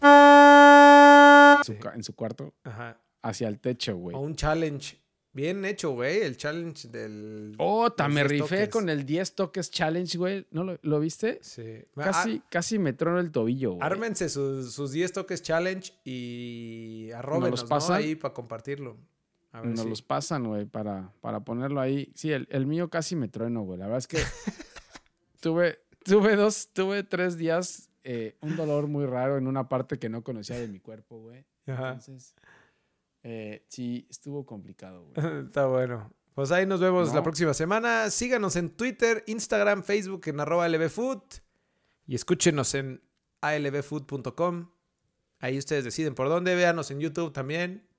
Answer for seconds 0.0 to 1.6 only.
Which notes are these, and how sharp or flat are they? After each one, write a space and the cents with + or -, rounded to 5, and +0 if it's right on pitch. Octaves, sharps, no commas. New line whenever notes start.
D4 -35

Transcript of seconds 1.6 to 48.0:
su, en su cuarto. Ajá. Hacia el techo, güey. O un challenge. Bien hecho, güey. El challenge del. Oh, me rifé con el 10 toques challenge, güey. ¿No lo, viste? Sí. Casi, ah, casi me trono el tobillo, güey. Ármense sus, 10 toques challenge y arrobenos, ¿no? Ahí para compartirlo. Nos los pasan, güey, para, para ponerlo ahí. Sí, el, el mío casi me trueno, güey. La verdad es que tuve, tuve dos, tuve tres días eh, un dolor muy raro en una parte que no conocía de mi cuerpo, güey. Entonces, eh, sí, estuvo complicado, güey. Está bueno. Pues ahí nos vemos la próxima semana. Síganos en Twitter, Instagram, Facebook en arroba lbfood y escúchenos en albfood.com. Ahí ustedes deciden por dónde. Véanos en YouTube también.